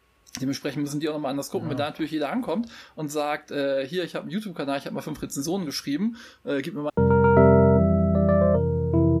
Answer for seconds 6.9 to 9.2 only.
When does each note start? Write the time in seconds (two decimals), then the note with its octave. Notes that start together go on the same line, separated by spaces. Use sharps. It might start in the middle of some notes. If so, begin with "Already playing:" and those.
6.97 F2 C3 G3 A#4
7.10 A#4
7.24 A#4
7.37 F2 C3 G3 E5
7.75 F2 E3 G3
8.15 F2 E3 G3 D5
8.29 D5
8.41 C5
8.54 F2 C3 E3 A#4
8.94 F2 C3 E3 E4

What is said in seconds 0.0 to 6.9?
Dementsprechend müssen die auch nochmal anders gucken, wenn da natürlich jeder ankommt und sagt, äh, hier, ich habe einen YouTube-Kanal, ich habe mal fünf Rezensionen geschrieben, äh, gib mir mal